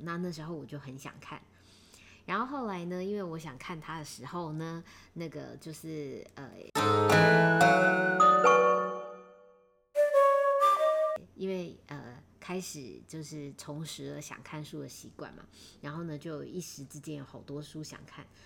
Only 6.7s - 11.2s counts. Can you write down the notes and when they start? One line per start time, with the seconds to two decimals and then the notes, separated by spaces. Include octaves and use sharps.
6.75 G#2 D#4 A4
7.10 E3 A3 D#5 G#5 F#6
7.61 F#3 F5
8.20 D5 D#6
8.44 B4 G#5 C#6
9.96 D5
10.13 C#5
10.60 D6
10.79 D#5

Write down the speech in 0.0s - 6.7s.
那那时候我就很想看。然后后来呢，因为我想看他的时候呢，那个就是呃，